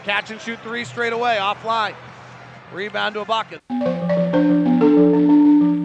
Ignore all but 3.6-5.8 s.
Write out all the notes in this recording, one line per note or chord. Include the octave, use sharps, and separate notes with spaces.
B3
D5
F3 C5
F3
D5
F3
D4 C5
F3
B3
D4 A4
F3
D4
D4
D4
F3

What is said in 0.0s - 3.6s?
Catch and shoot three straight away, offline. Rebound to Ibaka.